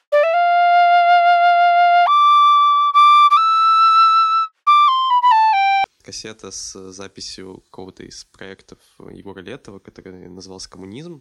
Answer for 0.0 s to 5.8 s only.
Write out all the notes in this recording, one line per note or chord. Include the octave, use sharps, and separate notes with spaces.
D5
E5
F5
D6
D6
D6
E6
D6
C6
B5
B5
A5
G5